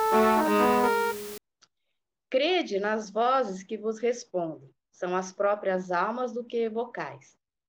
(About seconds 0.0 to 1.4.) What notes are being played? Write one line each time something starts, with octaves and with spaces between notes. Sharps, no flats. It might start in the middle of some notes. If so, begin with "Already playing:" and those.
Already playing: A4
A3 F#4
D#4
G#3
B3
A#4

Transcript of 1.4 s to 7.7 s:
Crede nas vozes que vos respondem. São as próprias almas do que evocais,